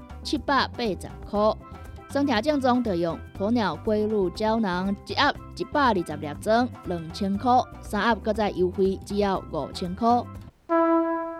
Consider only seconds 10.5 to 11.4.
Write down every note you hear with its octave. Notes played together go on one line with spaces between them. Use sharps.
E4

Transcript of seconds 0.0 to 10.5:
七百八十块。生条正宗就用鸵鸟龟乳胶囊，一盒一百二十粒装，两千块。三盒搁再优惠，只要五千块。